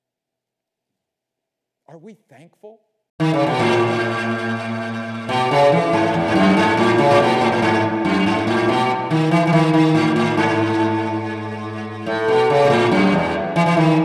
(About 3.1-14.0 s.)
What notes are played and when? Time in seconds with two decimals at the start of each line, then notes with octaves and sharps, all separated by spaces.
3.20 D#3
3.34 C#3
3.47 B2
3.59 A2
5.29 B2
5.51 C#3
5.72 E3
5.93 G#2
6.14 E2
6.28 G#2
6.35 F#2
6.57 G#2
6.77 A2
6.98 C#3
7.11 A2
7.20 B2
7.41 A2
7.52 A2
7.62 G#2
8.05 F#2
8.26 G#2
8.47 A2
8.69 B2
9.11 D#3
9.31 E3
9.47 E3
9.53 D#3
9.74 D#3
9.95 A2
10.16 A2
10.37 G#2
12.06 A2
12.28 B2
12.50 C#3
12.65 B2
12.70 A2
12.92 F#2
13.12 E2
13.56 E3
13.66 E3
13.77 D#3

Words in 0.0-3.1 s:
Are we thankful,